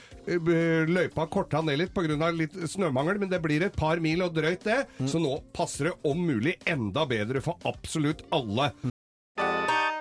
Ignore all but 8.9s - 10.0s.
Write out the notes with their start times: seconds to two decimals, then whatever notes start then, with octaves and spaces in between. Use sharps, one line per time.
9.38 F2 G#3 G4 D5 F#5 A5 D#6
9.68 D#4 C#6 G6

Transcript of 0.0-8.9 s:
eh, løypa korta ned litt pga. litt snømangel, men det blir et par mil og drøyt det, så nå passer det om mulig enda bedre for absolutt alle.